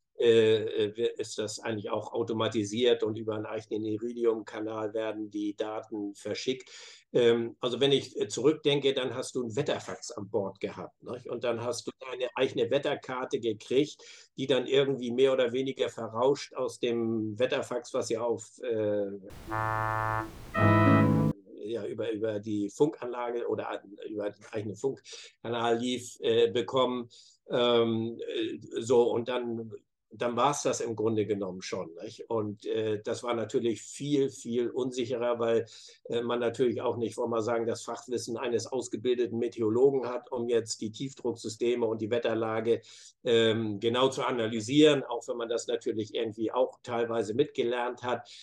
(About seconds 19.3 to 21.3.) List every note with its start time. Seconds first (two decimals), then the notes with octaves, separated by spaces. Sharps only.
19.49 A2
20.54 G#2 E3 D#5 E5
20.86 D#3 A3 C#4